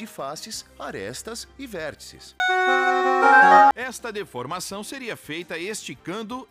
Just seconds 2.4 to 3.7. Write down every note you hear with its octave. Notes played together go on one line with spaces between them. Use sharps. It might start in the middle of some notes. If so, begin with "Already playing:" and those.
Already playing: F#5
F#4
C4
F#4
C4
C#4 A#4
C5
F#3 C#5
D#5